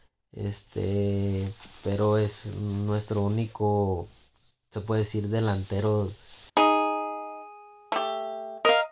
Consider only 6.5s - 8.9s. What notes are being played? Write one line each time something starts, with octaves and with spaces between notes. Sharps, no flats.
D#4 G#4
A3 G4
A#4 D#5 F5